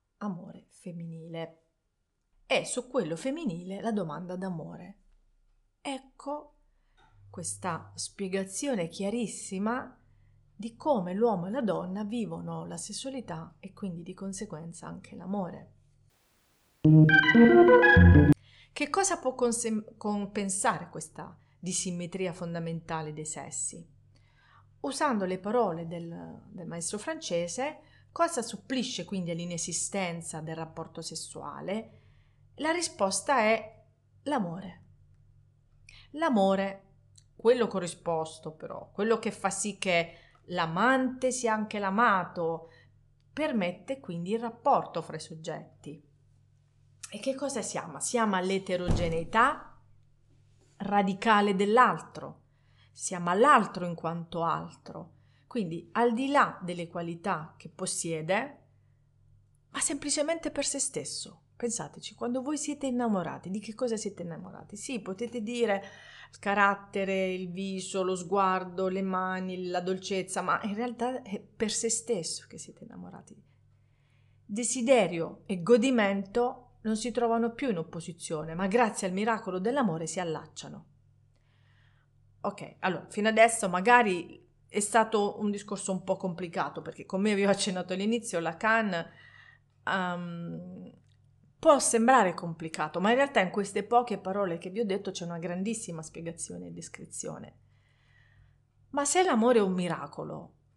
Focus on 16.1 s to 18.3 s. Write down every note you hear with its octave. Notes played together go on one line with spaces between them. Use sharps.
D#3
G5
B5
A#3
F4
B4
G#5
F2
D3